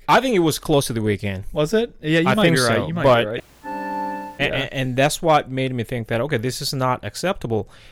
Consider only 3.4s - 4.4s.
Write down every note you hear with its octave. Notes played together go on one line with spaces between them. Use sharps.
C3 G3 C#4 D4 A5